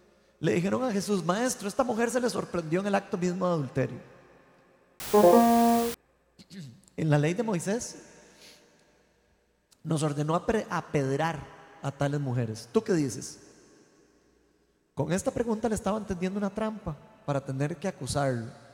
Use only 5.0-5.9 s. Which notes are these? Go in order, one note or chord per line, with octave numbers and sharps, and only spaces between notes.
G#3
F3
A#3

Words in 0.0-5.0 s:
Le dijeron a Jesús, maestro, esta mujer se le sorprendió en el acto mismo de adulterio.